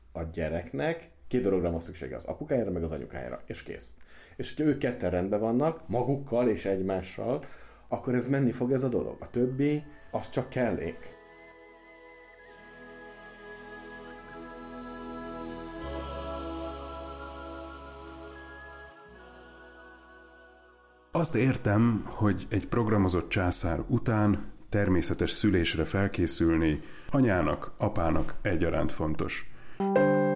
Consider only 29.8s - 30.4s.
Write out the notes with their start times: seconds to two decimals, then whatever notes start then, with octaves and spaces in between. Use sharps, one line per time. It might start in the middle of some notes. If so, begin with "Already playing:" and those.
Already playing: G3
29.96 D3 C5